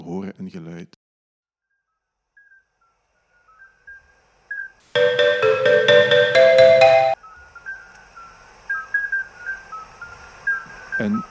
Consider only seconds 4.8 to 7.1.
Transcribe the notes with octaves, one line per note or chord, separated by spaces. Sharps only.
B4 D5
B4 D5
A4 C5
B4 D5
B4 D5
B4 D5
C5 E5
C5 E5
E5 G5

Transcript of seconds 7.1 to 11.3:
En